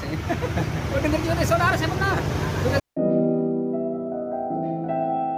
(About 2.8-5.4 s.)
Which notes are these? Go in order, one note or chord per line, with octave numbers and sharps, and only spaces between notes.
E3 G3 B3 D#5
E5
E5
D#5 F#5
E5 G5
E3 A3 C4 E5
F#5
E5 G5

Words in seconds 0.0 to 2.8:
saya. Dengar juga dari saudara saya benar. Dengar